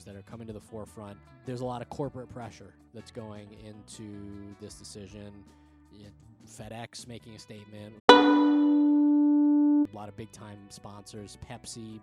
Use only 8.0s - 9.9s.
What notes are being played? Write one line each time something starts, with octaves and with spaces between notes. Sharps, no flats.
D4 B4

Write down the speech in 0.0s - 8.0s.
that are coming to the forefront there's a lot of corporate pressure that's going into this decision You know, fedex making a statement